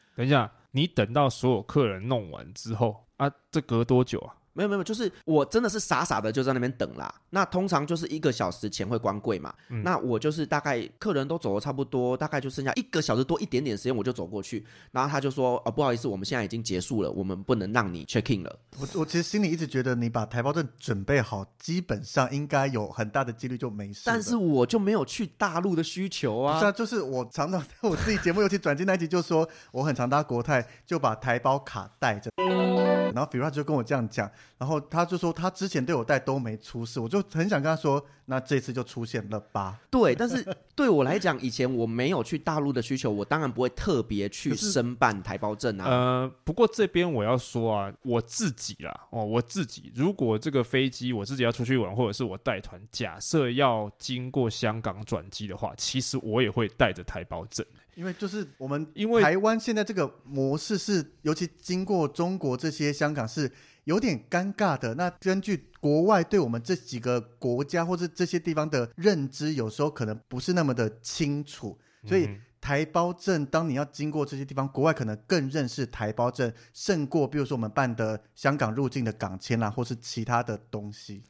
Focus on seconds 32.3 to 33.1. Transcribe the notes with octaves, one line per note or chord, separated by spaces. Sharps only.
F#3 B5
F#5
B3
E5
B3
D4 B4
D5
B4